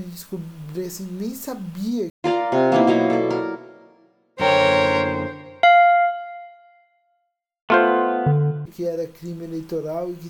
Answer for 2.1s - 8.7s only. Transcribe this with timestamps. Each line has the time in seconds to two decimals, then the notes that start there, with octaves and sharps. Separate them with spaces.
2.24 F4 A#4 D5 A#5
2.52 C3
2.72 A#3 B3 D#4 E4
2.87 B2 F#3 A#3 A#5
3.10 A4 D5
3.30 A#4
4.39 F#2 D3 A#4 C5 C#5 G5
5.63 F5
7.70 A3 B3 F4 C5
8.26 D3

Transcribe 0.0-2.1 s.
a gente descobriu, assim, nem sabia